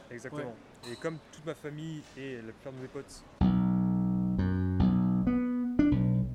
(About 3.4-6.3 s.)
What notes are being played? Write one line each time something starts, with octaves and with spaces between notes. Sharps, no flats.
B1
F#2
B1
B3
D4
B1